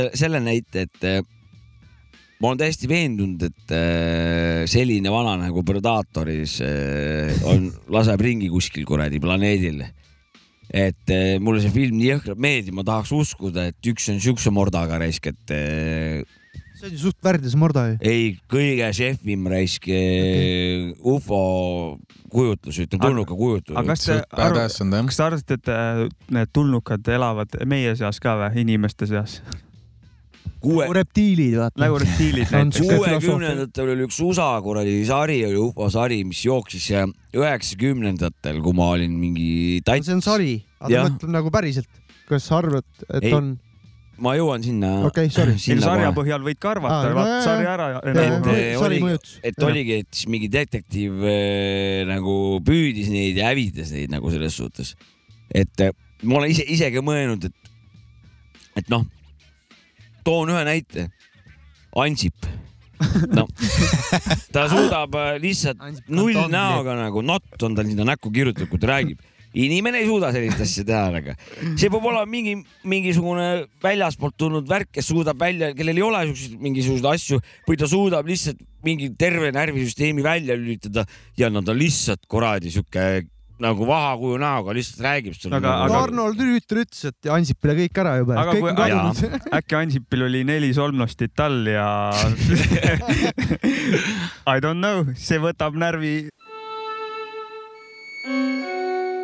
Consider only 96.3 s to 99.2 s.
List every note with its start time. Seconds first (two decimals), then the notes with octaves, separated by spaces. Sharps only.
96.45 A4 E6
97.81 C#7
98.24 C4 C#5
98.63 F#4